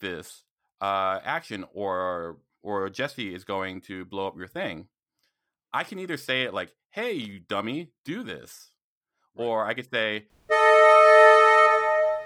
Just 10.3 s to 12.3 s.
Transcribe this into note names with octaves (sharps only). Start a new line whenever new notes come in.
A4 D#5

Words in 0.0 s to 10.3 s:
this uh, action or or Jesse is going to blow up your thing, I can either say it like, hey, you dummy, do this. Right. Or I could say,